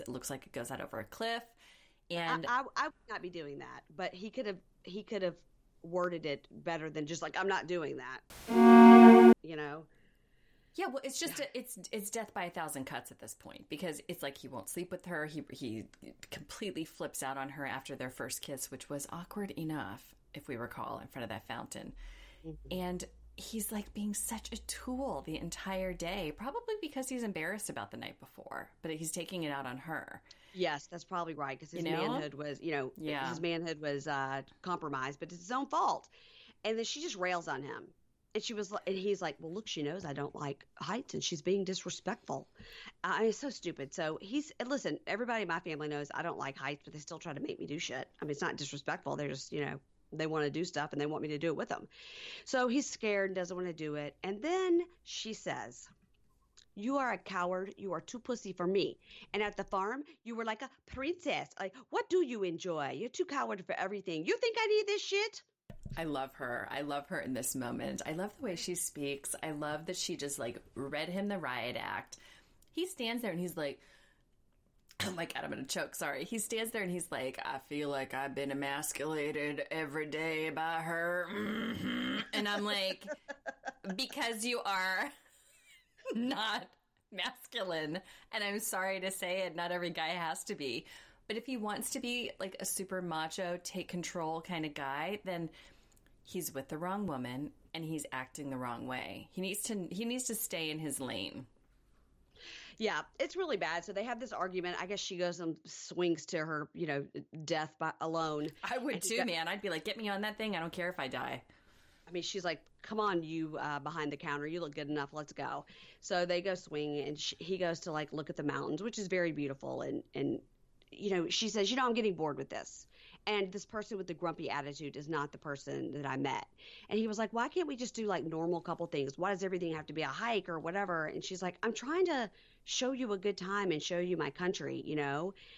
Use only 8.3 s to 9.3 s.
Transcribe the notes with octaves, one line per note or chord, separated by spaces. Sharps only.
A#3 F#4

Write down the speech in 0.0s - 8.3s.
It looks like it goes out over a cliff. And I, I, I would not be doing that. But he could have. He could have worded it better than just like I'm not doing that.